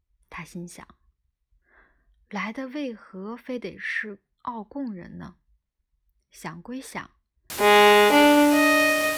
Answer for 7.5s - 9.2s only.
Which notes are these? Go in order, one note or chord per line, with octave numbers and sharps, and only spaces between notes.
G#3
D4
D#5